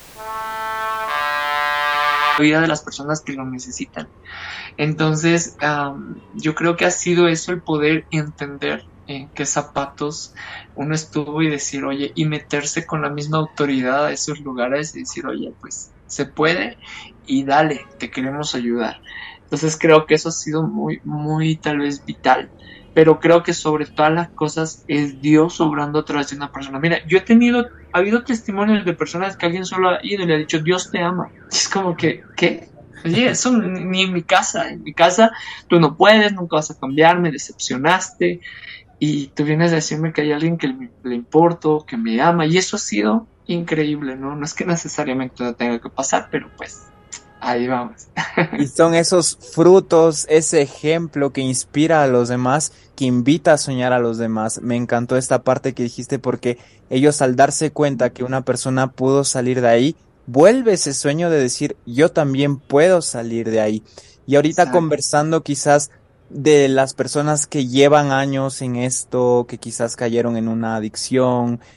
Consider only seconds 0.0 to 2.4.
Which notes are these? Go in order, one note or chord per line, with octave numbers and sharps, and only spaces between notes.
A3
D3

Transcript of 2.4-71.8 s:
vida de las personas que lo necesitan. Entonces, yo creo que ha sido eso el poder entender en qué zapatos uno estuvo y decir, oye, y meterse con la misma autoridad a esos lugares y decir, oye, pues se puede y dale, te queremos ayudar. Entonces creo que eso ha sido muy, muy tal vez vital pero creo que sobre todas las cosas es Dios obrando a través de una persona. Mira, yo he tenido, ha habido testimonios de personas que alguien solo ha ido y le ha dicho, Dios te ama. Es como que, ¿qué? Oye, eso ni en mi casa, en mi casa tú no puedes, nunca vas a cambiar, me decepcionaste y tú vienes a decirme que hay alguien que le, importo, que me ama y eso ha sido increíble, ¿no? No es que necesariamente tenga que pasar, pero pues Ahí vamos. y son esos frutos, ese ejemplo que inspira a los demás, que invita a soñar a los demás. Me encantó esta parte que dijiste porque ellos al darse cuenta que una persona pudo salir de ahí, vuelve ese sueño de decir yo también puedo salir de ahí. Y ahorita conversando quizás de las personas que llevan años en esto, que quizás cayeron en una adicción,